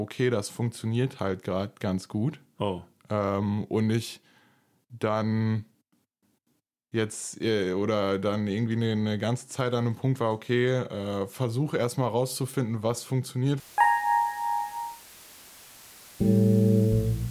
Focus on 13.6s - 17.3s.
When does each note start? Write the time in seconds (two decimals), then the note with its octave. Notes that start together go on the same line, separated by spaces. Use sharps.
13.78 G#5 A#5
16.21 A2 G3
16.92 A#1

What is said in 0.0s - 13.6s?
okay, das funktioniert halt gerade ganz gut. oh. Ähm, und ich dann jetzt äh, oder dann irgendwie eine, eine ganze Zeit an einem Punkt war, okay, äh, versuch erstmal rauszufinden, was funktioniert,